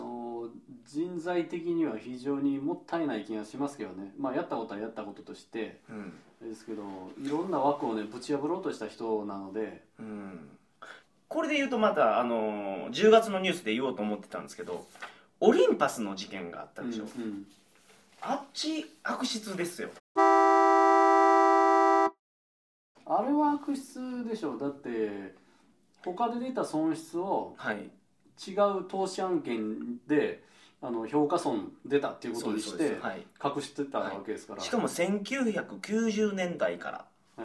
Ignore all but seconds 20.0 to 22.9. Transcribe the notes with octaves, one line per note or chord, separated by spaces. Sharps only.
E4 G4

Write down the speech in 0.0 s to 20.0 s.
あの人材的には非常にもったいない気がしますけどね。まあやったことはやったこととしてうん。ですけどいろんな枠をねぶち破ろうとした人なので。うん。これで言うとまたあの10月のニュースで言おうと思ってたんですけど オリンパスの事件があったでしょ、うんうんあっち悪質ですよ。